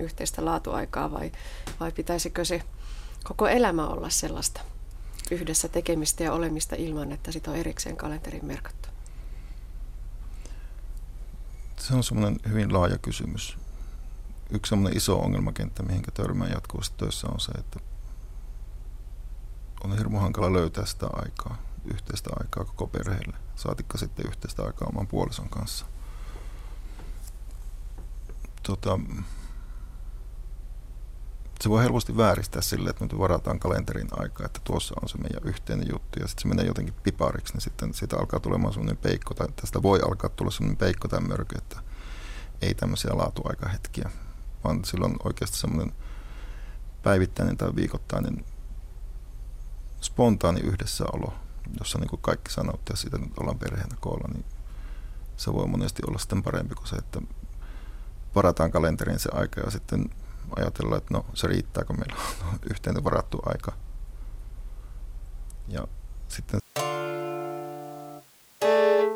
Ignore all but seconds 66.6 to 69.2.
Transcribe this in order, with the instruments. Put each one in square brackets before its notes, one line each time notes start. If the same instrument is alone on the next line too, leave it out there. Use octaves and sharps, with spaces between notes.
[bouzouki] D3 F4
[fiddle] A3 [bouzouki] G#4 [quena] D5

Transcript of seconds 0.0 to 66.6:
yhteistä laatuaikaa vai, vai pitäisikö se koko elämä olla sellaista yhdessä tekemistä ja olemista ilman, että sitä on erikseen kalenterin merkattu? Se on semmoinen hyvin laaja kysymys. Yksi semmoinen iso ongelmakenttä, mihin törmään jatkuvasti töissä on se, että on hirmu hankala löytää sitä aikaa, yhteistä aikaa koko perheelle. Saatikka sitten yhteistä aikaa oman puolison kanssa. Tota, se voi helposti vääristää sille, että nyt varataan kalenterin aikaa, että tuossa on se meidän yhteinen juttu ja sitten se menee jotenkin pipariksi, niin sitten siitä alkaa tulemaan sellainen peikko, tai tästä voi alkaa tulla sellainen peikko tai mörky, että ei tämmöisiä laatuaikahetkiä, vaan silloin oikeasti semmoinen päivittäinen tai viikoittainen spontaani yhdessäolo, jossa niin kuin kaikki saa nauttia siitä, että ollaan perheenä koolla, niin se voi monesti olla sitten parempi kuin se, että varataan kalenteriin se aika ja sitten ajatella, että no se riittää, kun meillä on yhteinen varattu aika. Ja sitten